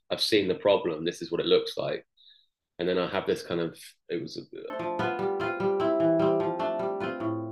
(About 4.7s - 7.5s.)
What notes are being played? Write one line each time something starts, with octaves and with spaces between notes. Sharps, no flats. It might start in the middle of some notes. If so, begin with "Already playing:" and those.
Already playing: A3 D4 A4 C5
F3
B3 F4 B4
G3
C4 F4 B4
G3
C4 E4
E3
G3 C4
F3
A3 D4
G3
C4 F4 B4
A2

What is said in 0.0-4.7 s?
I've seen the problem. This is what it looks like and then I have this kind of it was a,